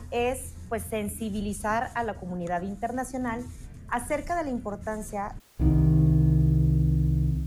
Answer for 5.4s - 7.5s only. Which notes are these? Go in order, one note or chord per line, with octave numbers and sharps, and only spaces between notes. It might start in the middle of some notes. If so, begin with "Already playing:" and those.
C2 C3 D#3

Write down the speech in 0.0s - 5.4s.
es pues sensibilizar a la comunidad internacional acerca de la importancia